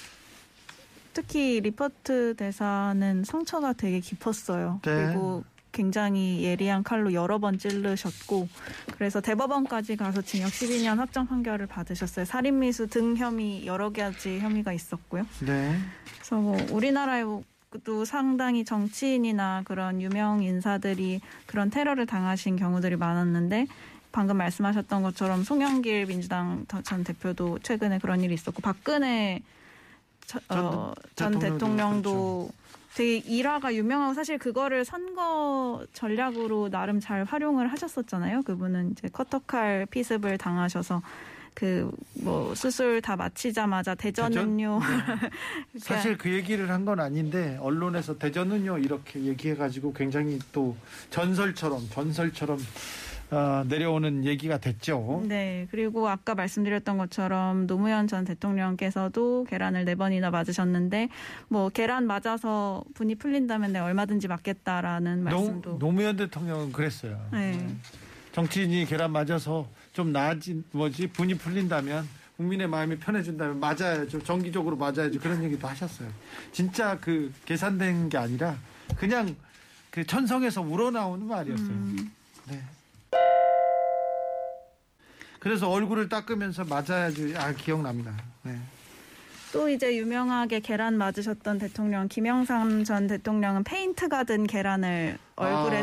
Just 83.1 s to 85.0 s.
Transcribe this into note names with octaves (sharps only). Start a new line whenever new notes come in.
C5 E5 F5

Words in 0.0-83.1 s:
특히 리퍼트 대사는 상처가 되게 깊었어요. 네. 그리고 굉장히 예리한 칼로 여러 번 찔르셨고 그래서 대법원까지 가서 징역 12년 확정 판결을 받으셨어요. 살인 미수 등 혐의 여러 가지 혐의가 있었고요. 네. 그래서 뭐 우리나라에도 상당히 정치인이나 그런 유명 인사들이 그런 테러를 당하신 경우들이 많았는데 방금 말씀하셨던 것처럼 송영길 민주당 전 대표도 최근에 그런 일이 있었고 박근혜 저- 전 어, 전 대통령도 대통령도 되게 일화가 유명하고 사실 그거를 선거 전략으로 나름 잘 활용을 하셨었잖아요. 그분은 이제 커터칼 피습을 당하셔서 그 뭐 수술 다 마치자마자 대전은요. 그러니까 사실 그 얘기를 한 건 아닌데 언론에서 대전은요 이렇게 얘기해 가지고 굉장히 또 전설처럼 전설처럼 아, 내려오는 얘기가 됐죠. 네, 그리고 아까 말씀드렸던 것처럼 노무현 전 대통령께서도 계란을 네 번이나 맞으셨는데 뭐 계란 맞아서 분이 풀린다면 내가 얼마든지 맞겠다라는 말씀도 노, 노무현 대통령은 그랬어요. 네. 정치인이 계란 맞아서 좀 나아진 뭐지 분이 풀린다면 국민의 마음이 편해진다면 맞아야죠. 정기적으로 맞아야죠. 그런 얘기도 하셨어요. 진짜 그 계산된 게 아니라 그냥 그 천성에서 우러나오는 말이었어요. 음, 네.